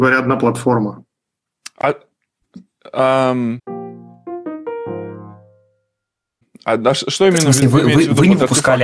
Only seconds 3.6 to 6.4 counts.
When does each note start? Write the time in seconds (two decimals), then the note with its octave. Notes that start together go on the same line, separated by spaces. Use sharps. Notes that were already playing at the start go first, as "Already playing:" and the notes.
3.67 A#2 F3 G4
4.27 F4
4.46 D#4
4.67 A#4
4.86 G#2 F3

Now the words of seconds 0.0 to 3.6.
говоря, одна платформа. А, а,